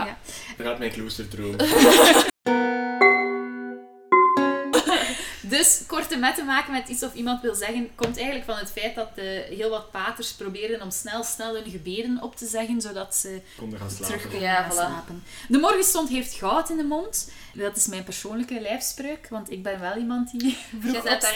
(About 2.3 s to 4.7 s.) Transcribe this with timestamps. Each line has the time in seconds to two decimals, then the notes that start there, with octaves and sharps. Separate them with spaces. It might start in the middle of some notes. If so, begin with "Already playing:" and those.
2.46 B3 A#4
3.01 G4 F#5
4.12 F#4
4.37 C#4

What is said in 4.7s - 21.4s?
Dus korte metten maken met iets of iemand wil zeggen, komt eigenlijk van het feit dat eh, heel wat paters proberen om snel, snel hun gebeden op te zeggen, zodat ze Konden gaan slapen. terug kunnen Ja, gaan voilà. slapen. De morgenstond heeft goud in de mond. Dat is mijn persoonlijke lijfspreuk, want ik ben wel iemand die Je vroeg zet daar